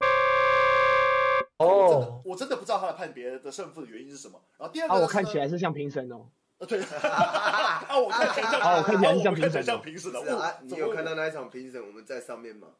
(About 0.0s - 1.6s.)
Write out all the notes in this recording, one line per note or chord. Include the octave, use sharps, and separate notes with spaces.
C5 C#5 D6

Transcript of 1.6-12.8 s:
哦我真的我真的不知道他的判别的胜负的原因是什么。然后第二个啊，我看起来是是像评审哦。呃对， 啊我看起来像，啊我看起来是像评审啊我看起来像评审的。是啊，我你有看到那一场评审我们在上面吗？